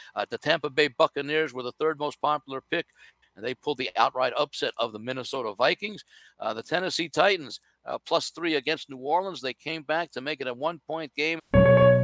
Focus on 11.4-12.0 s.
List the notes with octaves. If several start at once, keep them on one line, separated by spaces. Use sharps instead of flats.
B2 F#3 B3 C#5
C#5
C#5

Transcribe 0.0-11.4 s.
the Tampa Bay Buccaneers were the third most popular pick, and they pulled the outright upset of the Minnesota Vikings. the Tennessee Titans. plus three against New Orleans. They came back to make it a one point game.